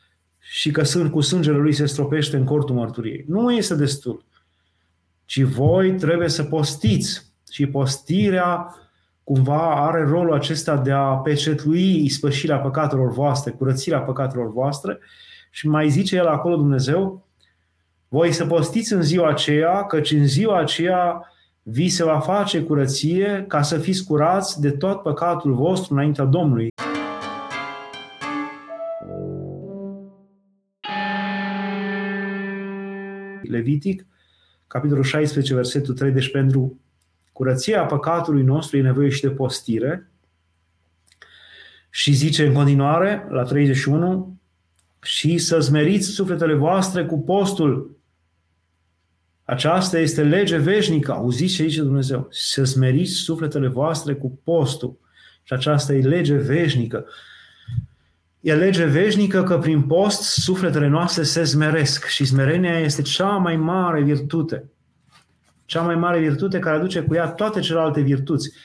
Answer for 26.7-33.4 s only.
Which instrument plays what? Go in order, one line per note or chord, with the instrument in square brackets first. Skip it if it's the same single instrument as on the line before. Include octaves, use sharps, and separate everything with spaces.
[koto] A3 A#3 C4 D4 F#4 A#4
G#3 C#5 D5
A3 C#4 D5 G5
E4 G4 G#4 C5 C#5 F5
G5
D4 G#4 A4 C#5
[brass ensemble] E5
F#1
G3
[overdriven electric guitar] G3 G#4